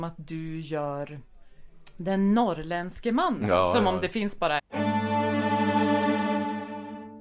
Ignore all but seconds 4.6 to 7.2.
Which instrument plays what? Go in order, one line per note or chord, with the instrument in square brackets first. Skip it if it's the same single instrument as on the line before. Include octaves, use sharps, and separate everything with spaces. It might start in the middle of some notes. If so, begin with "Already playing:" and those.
[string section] G#2 A3 D4 A5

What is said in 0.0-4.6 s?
att du gör den norrländske mannen. Ja, som ja. om det finns bara